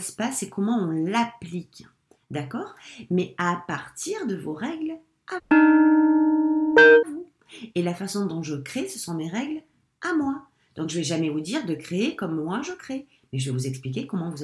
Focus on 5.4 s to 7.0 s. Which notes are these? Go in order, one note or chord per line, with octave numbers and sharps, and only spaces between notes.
D4 D#4
A#4 G6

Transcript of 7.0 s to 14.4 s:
vous. Et la façon dont je crée, ce sont mes règles à moi. Donc je ne vais jamais vous dire de créer comme moi je crée, mais je vais vous expliquer comment vous